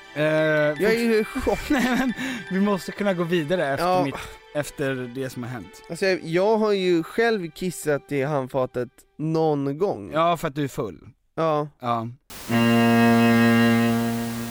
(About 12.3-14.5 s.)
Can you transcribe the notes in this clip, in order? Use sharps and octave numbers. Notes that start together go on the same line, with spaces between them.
A#2 A#3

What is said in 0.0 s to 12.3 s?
Eh, Jag är i chock Nej men, vi måste kunna gå vidare efter, Ja. mitt, efter det som har hänt. Alltså jag, jag har ju själv kissat i handfatet någon gång Ja, för att du är full. ja. Ja.